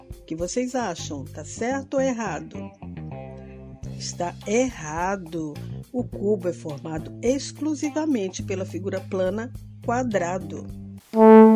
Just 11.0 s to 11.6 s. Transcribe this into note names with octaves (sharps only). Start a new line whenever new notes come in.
A3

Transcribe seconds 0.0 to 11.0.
O que vocês acham? Tá certo ou errado? Está errado. O cubo é formado exclusivamente pela figura plana quadrado.